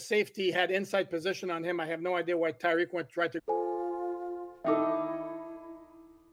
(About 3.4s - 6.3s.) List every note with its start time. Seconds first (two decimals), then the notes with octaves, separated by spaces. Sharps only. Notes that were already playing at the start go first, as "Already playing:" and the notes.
3.48 F4 A4 C5 G#5
4.64 D#3 D#4 E4 A4 E5 D6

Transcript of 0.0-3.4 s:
safety had inside position on him, I have no idea why Tyreek went tried to